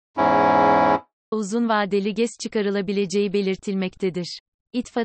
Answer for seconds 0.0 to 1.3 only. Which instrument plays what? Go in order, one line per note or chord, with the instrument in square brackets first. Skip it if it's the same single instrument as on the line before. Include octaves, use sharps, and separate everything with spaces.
[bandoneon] E2 G#2 C#4 E4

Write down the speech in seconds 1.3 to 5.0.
uzun vadeli GES çıkarılabileceği belirtilmektedir. İtfa